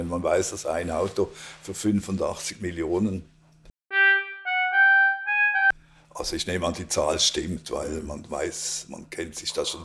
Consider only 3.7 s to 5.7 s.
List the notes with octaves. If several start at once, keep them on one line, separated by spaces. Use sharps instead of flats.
G4
F#5
G5
G#5
G5